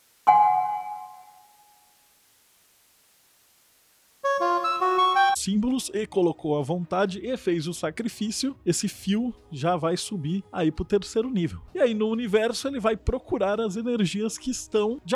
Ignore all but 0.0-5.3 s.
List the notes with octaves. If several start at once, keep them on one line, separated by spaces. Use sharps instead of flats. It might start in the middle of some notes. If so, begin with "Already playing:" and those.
F#5 G#5 C6
C#5
F4
E6
F#4
C#6
G5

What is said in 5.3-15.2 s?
símbolos e colocou a vontade e fez o sacrifício, esse fio já vai subir aí pro terceiro nível. E aí no universo ele vai procurar as energias que estão de